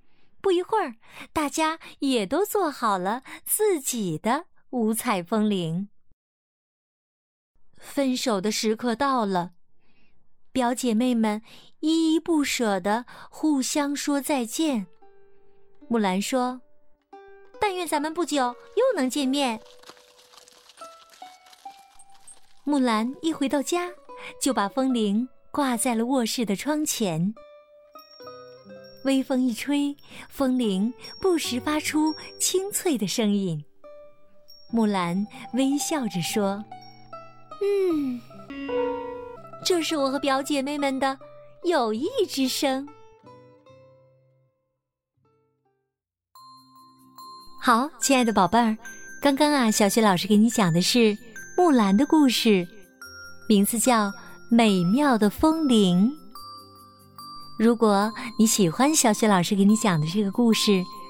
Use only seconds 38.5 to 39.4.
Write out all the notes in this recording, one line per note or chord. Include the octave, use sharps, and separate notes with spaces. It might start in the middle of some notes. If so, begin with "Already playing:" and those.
Already playing: C#4
B4
A#4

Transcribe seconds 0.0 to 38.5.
不一会儿，大家也都做好了自己的五彩风铃。分手的时刻到了。表姐妹们依依不舍的互相说再见。木兰说：“但愿咱们不久又能见面。”木兰一回到家，就把风铃挂在了卧室的窗前。微风一吹，风铃不时发出清脆的声音。木兰微笑着说：“嗯，